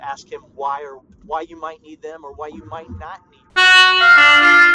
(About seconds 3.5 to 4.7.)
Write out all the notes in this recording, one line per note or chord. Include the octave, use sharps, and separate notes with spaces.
F#4
F5
D4
F4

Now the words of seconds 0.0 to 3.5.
Ask him why or why you might need them or why you might not need